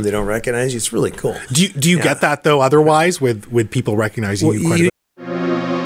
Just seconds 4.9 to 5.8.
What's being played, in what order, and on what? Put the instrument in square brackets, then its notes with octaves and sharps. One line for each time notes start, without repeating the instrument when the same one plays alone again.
[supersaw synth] B2 F3 C4 F4 C#5 D#5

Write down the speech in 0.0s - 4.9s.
They don't recognize you. It's really cool. do you, do you get that though otherwise with with people recognizing you quite you,